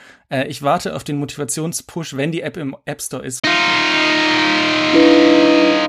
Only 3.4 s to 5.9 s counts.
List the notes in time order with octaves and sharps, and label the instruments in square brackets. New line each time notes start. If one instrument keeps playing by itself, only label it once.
[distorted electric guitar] D#4 F4
[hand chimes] D4 E4 B4